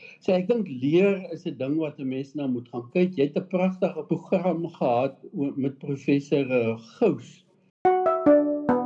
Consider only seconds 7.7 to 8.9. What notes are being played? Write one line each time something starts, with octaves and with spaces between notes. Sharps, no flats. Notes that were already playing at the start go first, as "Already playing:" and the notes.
F#4 F#5
E5
D4 D5
B3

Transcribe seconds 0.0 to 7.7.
so ek dink leer is 'n ding wat 'n mens nou moet gaan kyk. Jy het 'n pragtige program gehad met professor eh, Gous